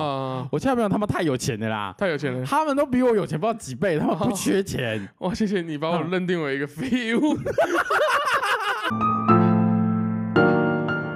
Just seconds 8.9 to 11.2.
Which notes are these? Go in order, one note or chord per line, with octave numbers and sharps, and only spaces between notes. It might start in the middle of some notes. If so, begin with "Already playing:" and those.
Already playing: A2 A3 D6
D#6
A2 F3 A3 E6
D#3 F#3 A#3 D4 F6
F6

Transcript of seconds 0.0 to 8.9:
啊，我其他朋友他们太有钱的啦，太有钱了。他们都比我有钱不知道几倍，他们不缺钱。哇，谢谢你把我认定为一个废物。